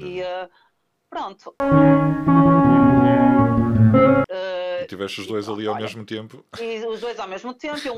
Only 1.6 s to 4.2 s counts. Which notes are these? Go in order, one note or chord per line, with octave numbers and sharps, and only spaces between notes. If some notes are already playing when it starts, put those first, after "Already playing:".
Already playing: C#4
D#3
E3 C#4
E3
B2
B2
C3
B2
A#2
A#2
A2
C#3 C4
C#4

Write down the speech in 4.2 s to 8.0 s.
Uh, e tiveste os dois ali ao mesmo tempo. E os dois ao mesmo tempo.